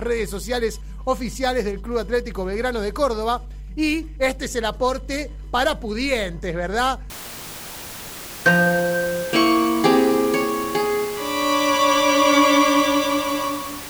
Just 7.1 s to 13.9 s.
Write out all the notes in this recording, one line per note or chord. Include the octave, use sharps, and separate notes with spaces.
F3 A#5 G6
A#3 E4 C#6
C4 G4 G#4
C#5
G#4
D4 C#5 B5 D6